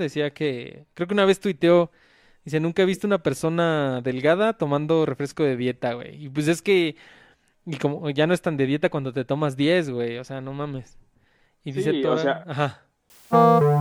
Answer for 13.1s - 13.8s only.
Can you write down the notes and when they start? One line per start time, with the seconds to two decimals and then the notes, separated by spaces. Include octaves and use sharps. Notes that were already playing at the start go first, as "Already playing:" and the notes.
13.32 E3 A#3
13.61 D3